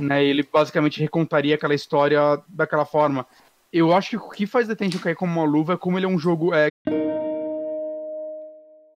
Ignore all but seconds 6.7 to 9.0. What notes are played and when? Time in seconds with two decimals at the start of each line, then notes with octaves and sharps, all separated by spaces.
6.87 D#4 A#4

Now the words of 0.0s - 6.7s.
Né? Ele basicamente recontaria aquela história daquela forma. Eu acho que o que faz Detention cair como uma luva é como ele é um jogo é,